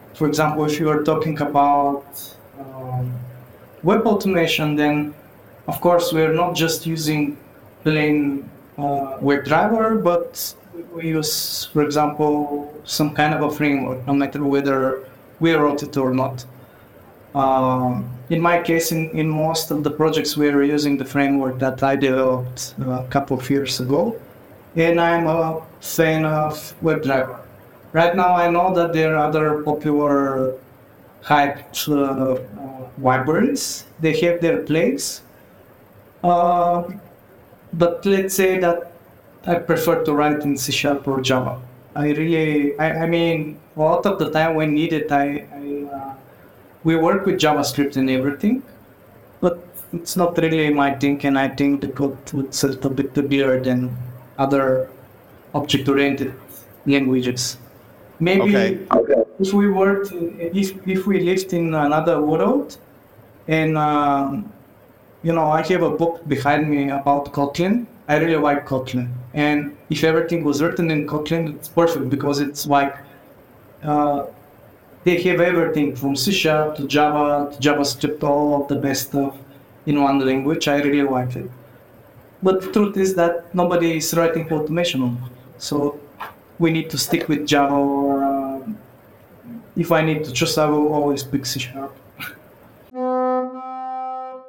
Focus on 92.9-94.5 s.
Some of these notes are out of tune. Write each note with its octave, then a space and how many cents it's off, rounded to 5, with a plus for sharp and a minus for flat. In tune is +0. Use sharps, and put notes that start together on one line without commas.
C4 -45
C4 -20